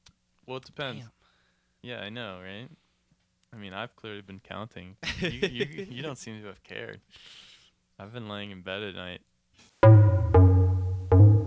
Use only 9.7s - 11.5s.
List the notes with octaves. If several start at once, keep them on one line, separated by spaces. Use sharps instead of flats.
A2
G#2
F#2
E2
F#2
F#2
G#2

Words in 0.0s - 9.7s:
Well, it depends. Damn. Yeah, I know, right? I mean, I've clearly been counting. You, you, you don't seem to have cared. I've been laying in bed at night,